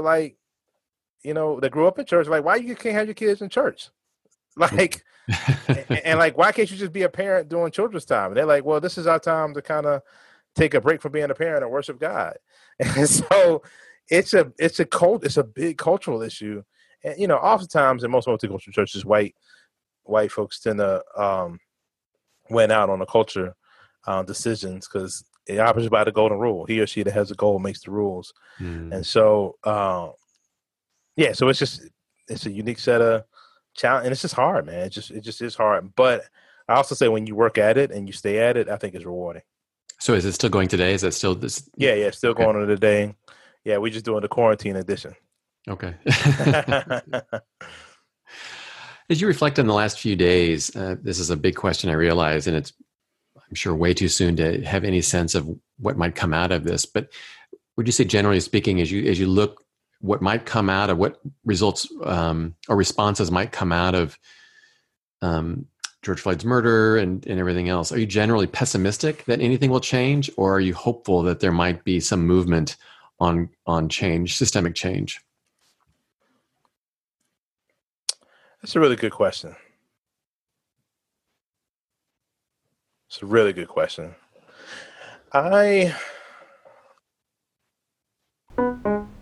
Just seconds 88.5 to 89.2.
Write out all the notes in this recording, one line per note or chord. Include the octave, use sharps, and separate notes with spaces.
B3
G#3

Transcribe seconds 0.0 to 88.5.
like you know, that grew up in church, like, why you can't have your kids in church? Like, and, and, like, why can't you just be a parent during children's time? And they're like, well, this is our time to kind of take a break from being a parent and worship God. And so it's a it's a cult it's a big cultural issue. And you know, oftentimes in most multicultural churches, white white folks tend to um went out on the culture uh, decisions because it operates by the golden rule. He or she that has a goal makes the rules. Mm. And so uh, yeah, so it's just it's a unique set of challenge, and it's just hard, man. It just it just is hard. But I also say when you work at it and you stay at it, I think it's rewarding. So is it still going today? Is that still this? Yeah, yeah, still okay. going on today. Yeah, we're just doing the quarantine edition. Okay. As you reflect on the last few days, uh, this is a big question. I realize, and it's I'm sure way too soon to have any sense of what might come out of this. But would you say, generally speaking, as you as you look what might come out of what results um, or responses might come out of um, George Floyd's murder and, and everything else. Are you generally pessimistic that anything will change, or are you hopeful that there might be some movement on on change, systemic change? That's a really good question. It's a really good question. I